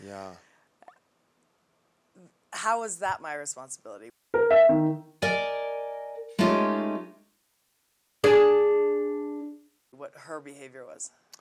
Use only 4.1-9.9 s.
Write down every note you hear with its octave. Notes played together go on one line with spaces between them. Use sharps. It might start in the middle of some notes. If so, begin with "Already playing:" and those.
A#4
E5
D#3
A#4 D5 D#5 G#5
G#3 A3 C#4 D#4 F4 G4
D4 G#4 D5